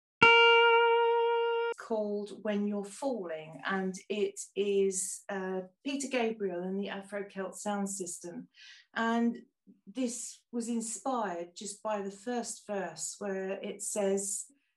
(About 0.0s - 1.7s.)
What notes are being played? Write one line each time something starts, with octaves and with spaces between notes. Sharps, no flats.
A#4